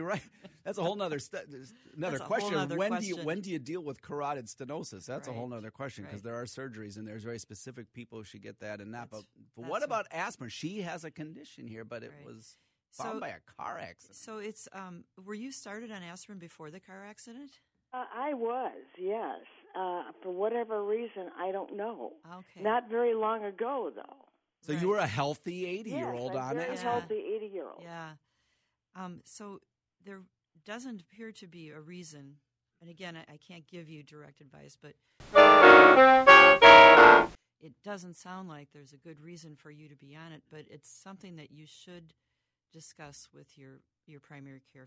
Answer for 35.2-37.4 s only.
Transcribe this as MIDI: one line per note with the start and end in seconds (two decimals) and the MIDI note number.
35.35 35.61 51
35.35 35.61 56
35.35 35.61 57
35.35 35.61 74
35.62 35.91 45
35.62 35.91 51
35.62 35.91 58
35.62 35.91 61
35.62 35.91 62
35.62 35.91 66
35.96 36.19 60
36.27 36.51 38
36.27 36.51 53
36.27 36.51 67
36.27 36.51 73
36.62 36.94 40
36.62 36.94 51
36.62 36.94 64
36.62 36.94 70
36.62 36.94 73
36.96 37.18 40
36.96 37.18 45
36.96 37.18 53
36.96 37.18 58
36.96 37.18 62
36.96 37.18 70